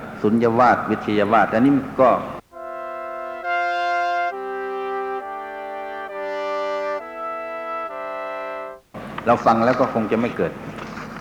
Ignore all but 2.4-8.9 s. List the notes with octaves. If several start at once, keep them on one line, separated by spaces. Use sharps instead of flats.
B3 F4 C5 E5
F4 C5 F5
G3 C4 G4
A3 D4 G4 D5 G5
G3 D4 G4 D5
B3 E4 A4 E5
G3 D4 G4 C5 E5